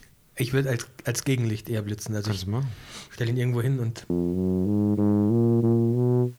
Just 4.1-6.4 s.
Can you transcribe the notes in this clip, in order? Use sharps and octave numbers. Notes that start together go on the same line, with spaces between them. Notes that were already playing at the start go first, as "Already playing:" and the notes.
Already playing: F2
F#2
G#2
G#2
A#2
A#2
B2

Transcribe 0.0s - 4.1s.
Ich würde als, als Gegenlicht eher blitzen. Also Kannst ich du machen. stelle ihn irgendwo hin und.